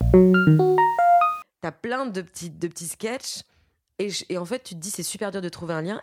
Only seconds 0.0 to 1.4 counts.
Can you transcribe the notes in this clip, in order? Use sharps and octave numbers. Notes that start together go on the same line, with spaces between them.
A#1
F#3
F6
D#3
F#4
A#5
F5
D#6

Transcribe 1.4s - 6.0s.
t'as plein de petits, de petits sketchs et, je- et en fait tu te dis c'est super dur de trouver un lien